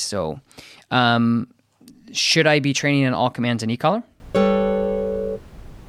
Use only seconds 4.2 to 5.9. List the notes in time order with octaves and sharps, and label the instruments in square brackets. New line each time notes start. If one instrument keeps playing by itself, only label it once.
[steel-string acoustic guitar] G3 A4 B4 C#5